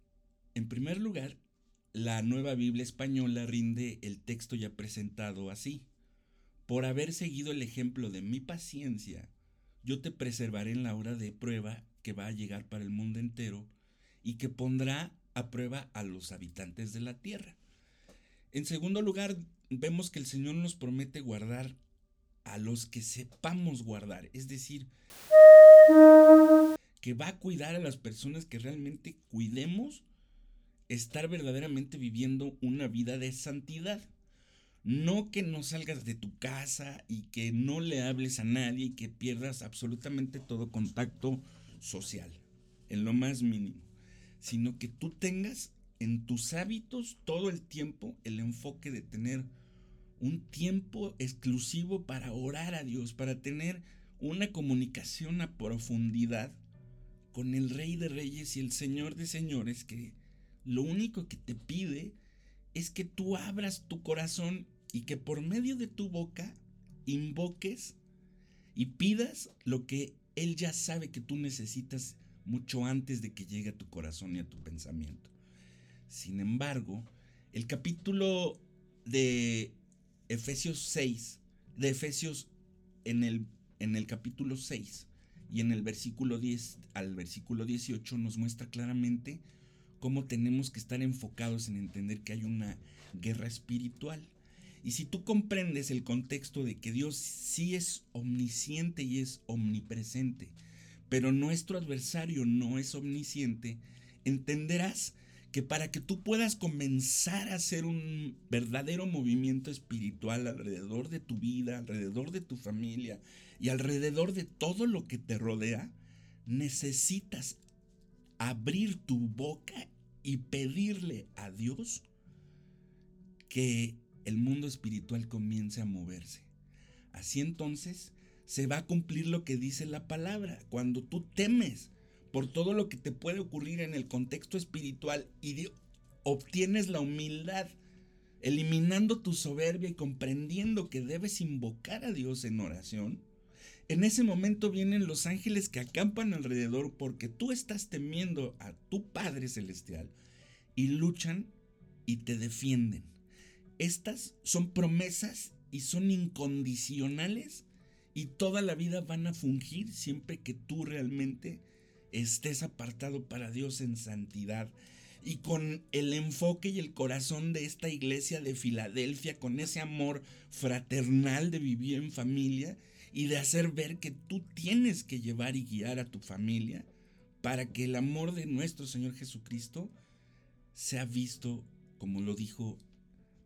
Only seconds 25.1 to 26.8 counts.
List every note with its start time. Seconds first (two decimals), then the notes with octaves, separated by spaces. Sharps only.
25.31 D#5
25.88 D#4